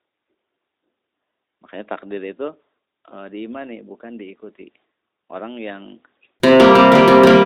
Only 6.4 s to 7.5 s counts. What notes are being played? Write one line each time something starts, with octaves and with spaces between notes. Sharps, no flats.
C3
G3 A#3
C3
G3 A#3
C3
G3 A#3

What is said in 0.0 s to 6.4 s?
Makanya takdir itu e, diimani bukan diikuti. Orang yang